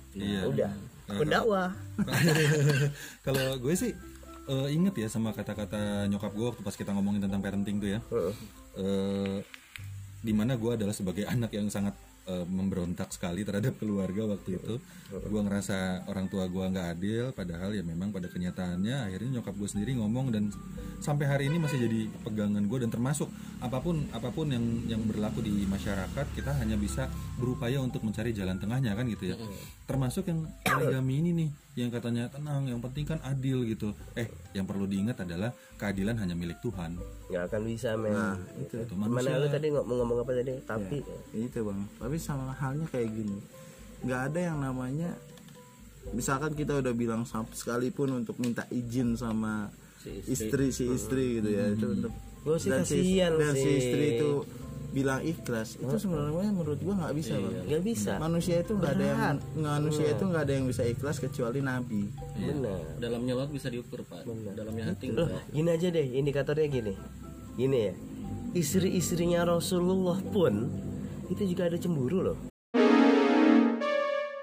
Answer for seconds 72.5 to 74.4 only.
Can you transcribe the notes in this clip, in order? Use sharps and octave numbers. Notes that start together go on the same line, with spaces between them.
A#3 B3 C#4 D#4 G#4 A4
C#5 D5